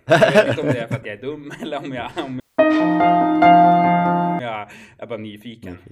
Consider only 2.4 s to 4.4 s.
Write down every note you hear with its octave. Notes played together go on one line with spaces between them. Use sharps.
D#4 D#5
F3
F3 F5
D#4
F3 F5
F3
F3
F3